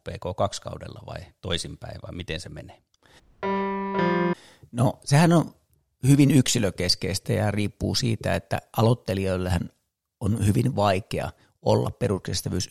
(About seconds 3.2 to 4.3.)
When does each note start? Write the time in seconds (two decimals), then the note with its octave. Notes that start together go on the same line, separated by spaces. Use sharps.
3.43 G3
3.95 G3
3.99 F3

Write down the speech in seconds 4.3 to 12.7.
No sehän on hyvin yksilökeskeistä ja riippuu siitä, että aloittelijoillehän on hyvin vaikea olla peruskestävyys